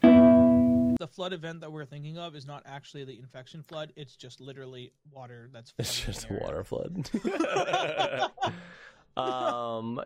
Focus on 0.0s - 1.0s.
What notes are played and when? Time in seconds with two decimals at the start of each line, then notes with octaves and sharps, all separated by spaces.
0.04 B3 E4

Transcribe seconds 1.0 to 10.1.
the flood event that we're thinking of is not actually the infection flood. It's just literally water that's. It's just a water flood. um,